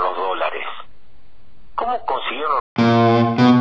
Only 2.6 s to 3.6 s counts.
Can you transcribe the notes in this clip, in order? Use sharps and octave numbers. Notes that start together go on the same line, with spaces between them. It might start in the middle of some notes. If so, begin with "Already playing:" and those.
A#2
B2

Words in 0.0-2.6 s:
los dólares? ¿Cómo consiguieron